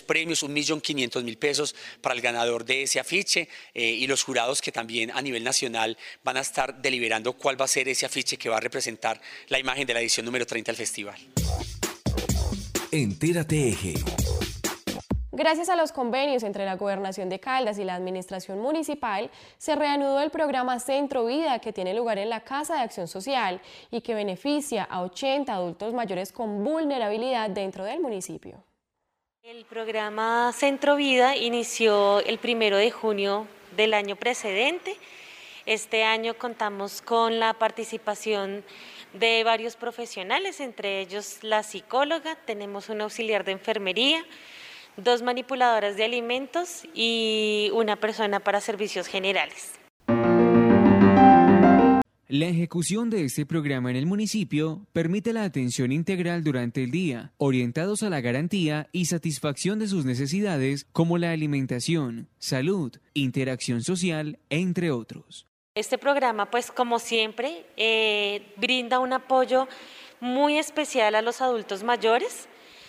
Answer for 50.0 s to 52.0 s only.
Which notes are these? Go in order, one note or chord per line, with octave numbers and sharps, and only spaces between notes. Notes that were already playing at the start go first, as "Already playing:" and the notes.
A#2
F3
A#3
A#2
G2
G2
G2
C4 G5
F3
G2
C4 F5
C4 A#4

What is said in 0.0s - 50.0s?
premios, un millón quinientos mil pesos para el ganador de ese afiche eh, y los jurados que también a nivel nacional van a estar deliberando cuál va a ser ese afiche que va a representar la imagen de la edición número 30 del festival. Entérate Eje. Gracias a los convenios entre la Gobernación de Caldas y la Administración Municipal, se reanudó el programa Centro Vida que tiene lugar en la Casa de Acción Social y que beneficia a 80 adultos mayores con vulnerabilidad dentro del municipio. El programa Centro Vida inició el primero de junio del año precedente. Este año contamos con la participación de varios profesionales, entre ellos la psicóloga, tenemos un auxiliar de enfermería, dos manipuladoras de alimentos y una persona para servicios generales.